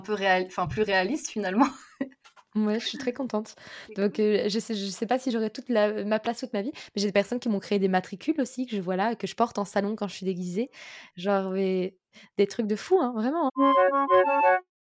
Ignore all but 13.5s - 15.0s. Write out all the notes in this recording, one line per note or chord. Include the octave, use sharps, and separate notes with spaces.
C#4 C6
F#4 C#5
C#4 C#6
F#4 C#5 C6
C#4 A5
F#4 C#5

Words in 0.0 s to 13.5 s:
peu réal... enfin, plus réaliste finalement. Ouais, je suis très contente. Donc, euh, je sais, je sais pas si j'aurai toute la, ma place toute ma vie, mais j'ai des personnes qui m'ont créé des matricules aussi que je vois là, que je porte en salon quand je suis déguisée. Genre, des trucs de fou, hein, vraiment.